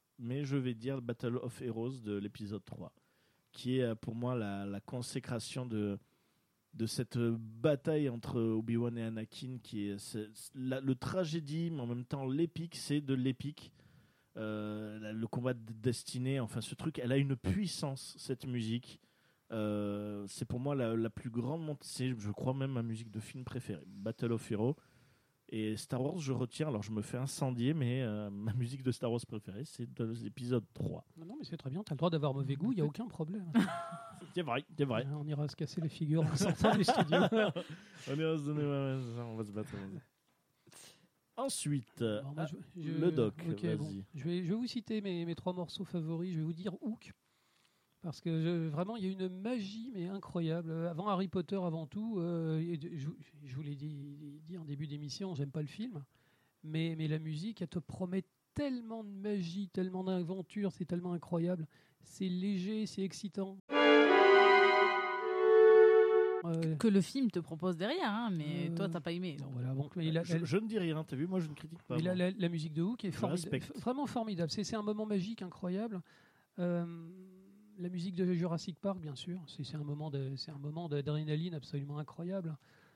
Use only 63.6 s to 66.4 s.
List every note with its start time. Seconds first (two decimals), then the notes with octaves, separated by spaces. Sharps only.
63.72 D4 A4 B4 F5 G#5
64.10 F#4 G4 D#5 F#5 B5 C6
65.20 F#4 A4